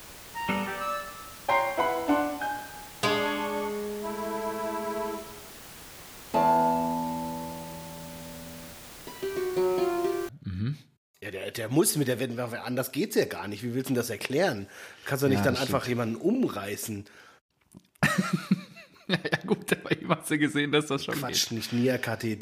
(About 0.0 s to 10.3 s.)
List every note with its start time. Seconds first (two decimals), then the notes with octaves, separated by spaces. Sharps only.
0.34 A#5
0.49 G3 B3 A4
0.66 G4 D5
0.79 E6
1.48 C#5 G5 A#5 C6 C7
1.77 E4 B4 F#5 B5
2.08 D4 F#5 C6
2.41 G#5 G6
3.03 G#3 D4 C#6
4.02 A3 E4
6.34 E2 A5
9.07 B5
9.23 G4
9.36 F#4
9.56 F#3
9.78 F4
10.04 G4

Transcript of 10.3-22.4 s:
Mhm. Ja, der, der muss mit der Wettbewerb, anders geht's ja gar nicht. Wie willst du denn das erklären? Kannst du nicht Ja, dann einfach jemanden umreißen? Ja, ja, gut, aber ihm hast du gesehen, dass das schon Quatsch, nicht Nia KT,